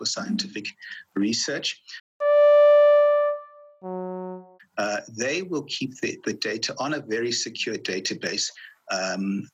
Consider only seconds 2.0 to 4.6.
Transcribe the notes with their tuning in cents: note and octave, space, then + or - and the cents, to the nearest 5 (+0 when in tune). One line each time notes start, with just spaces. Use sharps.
D5 +0
F#3 -10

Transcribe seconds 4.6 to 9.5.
Uh, they will keep the, the data on a very secure database um,